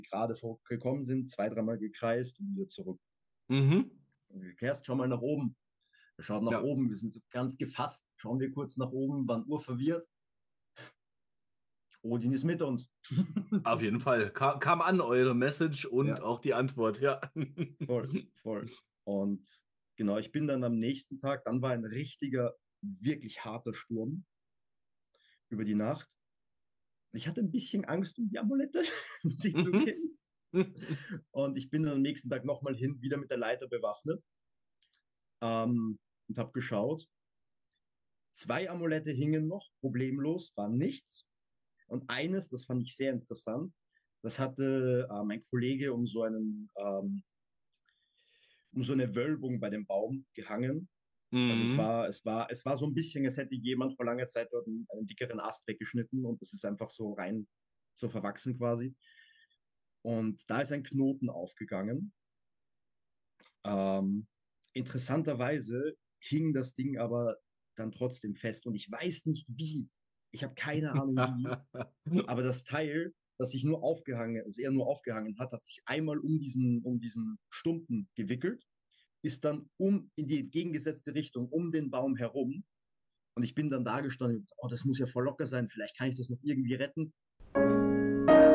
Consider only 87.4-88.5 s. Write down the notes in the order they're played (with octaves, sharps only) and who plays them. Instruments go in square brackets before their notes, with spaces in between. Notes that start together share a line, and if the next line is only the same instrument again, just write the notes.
[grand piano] A#2 G#3 C#4 C#5
F3 A#3 C#4 D#4 D#5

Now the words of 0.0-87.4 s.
gerade vorgekommen sind, zwei, dreimal gekreist und wieder zurück. Mhm. Kerst, schau mal nach oben. Er schaut nach ja. oben, wir sind so ganz gefasst. Schauen wir kurz nach oben, waren urverwirrt. Odin ist mit uns. Auf jeden Fall. Kam, kam an eure Message und ja. auch die Antwort, ja. Voll, voll. Und genau, ich bin dann am nächsten Tag, dann war ein richtiger, wirklich harter Sturm über die Nacht. Ich hatte ein bisschen Angst um die Amulette, muss ich zugeben. und ich bin dann am nächsten Tag nochmal hin, wieder mit der Leiter bewaffnet ähm, und habe geschaut. Zwei Amulette hingen noch, problemlos, war nichts. Und eines, das fand ich sehr interessant, das hatte äh, mein Kollege um so einen, ähm, um so eine Wölbung bei dem Baum gehangen. Mhm. Also es mhm. war, es war, es war so ein bisschen, als hätte jemand vor langer Zeit dort einen, einen dickeren Ast weggeschnitten und es ist einfach so rein, so verwachsen quasi. Und da ist ein Knoten aufgegangen. Ähm, interessanterweise hing das Ding aber dann trotzdem fest und ich weiß nicht wie. Ich habe keine Ahnung wie. aber das Teil, das sich nur aufgehangen, also er nur aufgehangen hat, hat sich einmal um diesen, um diesen Stumpen gewickelt, ist dann um in die entgegengesetzte Richtung, um den Baum herum. Und ich bin dann da gestanden, oh, das muss ja voll locker sein, vielleicht kann ich das noch irgendwie retten.